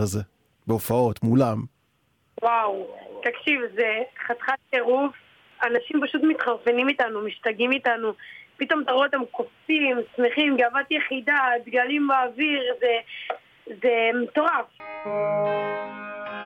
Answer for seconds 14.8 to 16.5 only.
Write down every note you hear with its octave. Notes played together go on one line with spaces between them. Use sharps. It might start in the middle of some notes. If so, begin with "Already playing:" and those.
Already playing: D#4 G#4
D#3 G#3
C4 D#4 C5
G#3
F4 G#4 C5